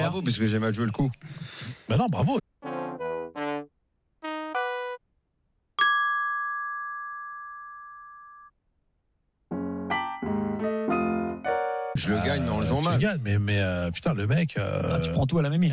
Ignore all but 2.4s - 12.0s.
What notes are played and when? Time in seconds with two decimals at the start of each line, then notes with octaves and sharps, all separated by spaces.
2.63 D3 F3 C4 C#4
2.98 E2 B4
3.35 D3
4.24 D#4
4.55 B4 F#5 D6 F#6
5.79 D6 G#6
9.51 F#1 C#4
9.90 G5 A5 A#5 D6 B6 F#7
10.22 D#2 G#2
10.59 A3 D#5
10.88 F1 D2 F4 D#6 D#7
11.44 A#4 C#5 D5 F#5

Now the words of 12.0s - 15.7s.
Je le gagne, mais en le jouant tu mal. gagnes, mais, mais euh, putain, le mec. euh, Ah, tu prends tout à la même île.